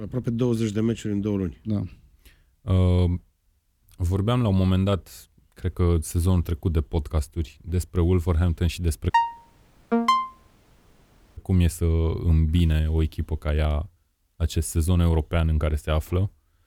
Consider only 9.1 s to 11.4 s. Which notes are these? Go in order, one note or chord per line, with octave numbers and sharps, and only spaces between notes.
A#5
A#3
C6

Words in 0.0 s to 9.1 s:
Aproape 20 de meciuri în două luni. Da. Uh, vorbeam la un moment dat, cred că sezonul trecut de podcasturi, despre Wolverhampton și despre